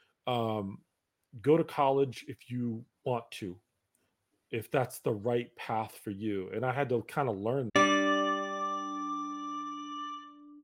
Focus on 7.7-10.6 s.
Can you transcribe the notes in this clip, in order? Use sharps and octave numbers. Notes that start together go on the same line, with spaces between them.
G3 D4 D5 D6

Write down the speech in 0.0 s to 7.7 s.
um, go to college if you want to if that's the right path for you. And I had to kind of learn